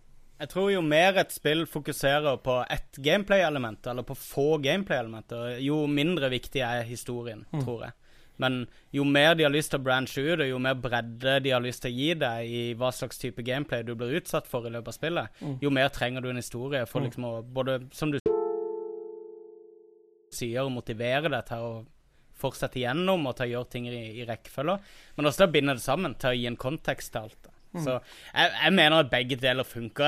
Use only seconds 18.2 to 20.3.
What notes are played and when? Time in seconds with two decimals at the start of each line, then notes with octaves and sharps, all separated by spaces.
18.26 F4 G#4 A4